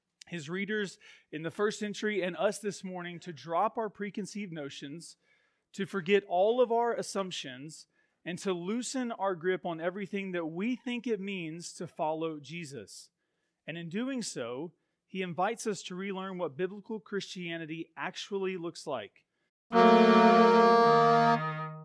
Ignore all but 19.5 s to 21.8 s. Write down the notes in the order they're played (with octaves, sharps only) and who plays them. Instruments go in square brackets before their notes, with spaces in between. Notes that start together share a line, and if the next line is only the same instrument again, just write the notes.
[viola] F#3 A3 [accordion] A#3
[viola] D#3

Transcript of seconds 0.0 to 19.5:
his readers in the first century and us this morning to drop our preconceived notions, to forget all of our assumptions, and to loosen our grip on everything that we think it means to follow Jesus. And in doing so, he invites us to relearn what biblical Christianity actually looks like.